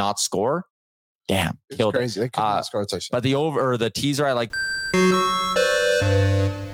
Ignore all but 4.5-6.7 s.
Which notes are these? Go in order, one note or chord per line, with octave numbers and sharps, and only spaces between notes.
G6
F#3 F#4 C7
C#6 E6
B4 C5 D5
G2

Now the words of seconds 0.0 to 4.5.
not score. Damn, It's killed it. crazy. They Uh, score. But the over or the teaser I like